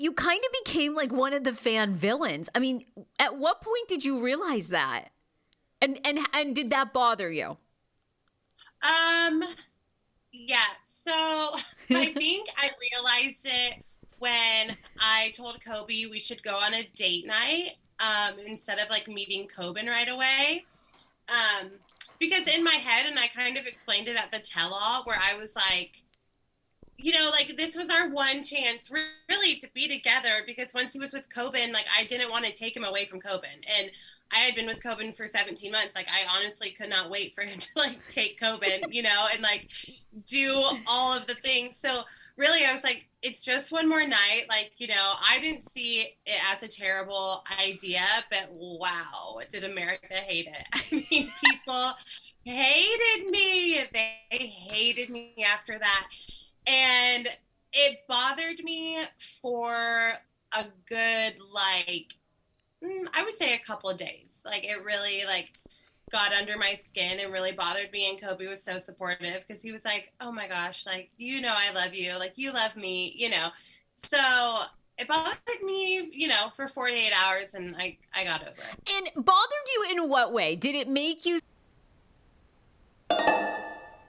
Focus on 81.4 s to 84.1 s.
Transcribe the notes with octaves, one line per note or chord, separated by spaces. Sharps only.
F5
A#5
A5